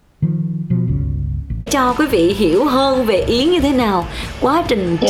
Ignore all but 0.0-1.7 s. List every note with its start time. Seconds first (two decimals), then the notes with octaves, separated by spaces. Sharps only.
0.22 D#3 F3
0.70 B2 F3
0.87 G1 C#2 C#3
1.50 A1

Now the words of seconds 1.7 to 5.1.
cho quý vị hiểu hơn về yến như thế nào quá trình Dạ.